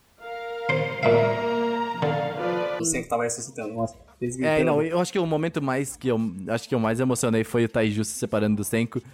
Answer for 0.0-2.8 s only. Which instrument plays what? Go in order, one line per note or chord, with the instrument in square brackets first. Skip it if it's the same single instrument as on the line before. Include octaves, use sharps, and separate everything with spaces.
[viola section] A#4 F5
[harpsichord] C5 C6
[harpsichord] A#2 E5 F5 [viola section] A#3 A#4 A#5
[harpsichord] D3 [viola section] F5
[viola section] F3 B4 D5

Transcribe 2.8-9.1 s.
o Senko tava ressuscitando, nossa. Eles É, não, eu acho que o momento mais que eu acho que eu mais emocionei foi o Taiju se separando do Senko.